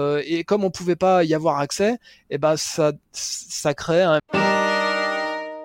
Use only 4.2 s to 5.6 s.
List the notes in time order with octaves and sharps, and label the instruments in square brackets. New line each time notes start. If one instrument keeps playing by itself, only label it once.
[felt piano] G3 E7 [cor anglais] D4 [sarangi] D#4 [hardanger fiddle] A#4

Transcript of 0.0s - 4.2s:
et comme on pouvait pas y avoir accès, et eh ben ça, ça créait un